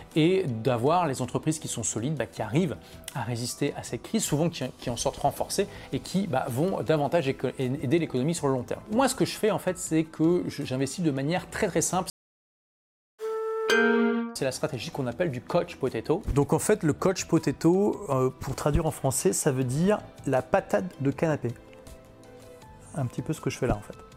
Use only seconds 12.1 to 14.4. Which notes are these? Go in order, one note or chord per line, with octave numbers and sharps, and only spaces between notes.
A4
A#3 G#4 A#4 G6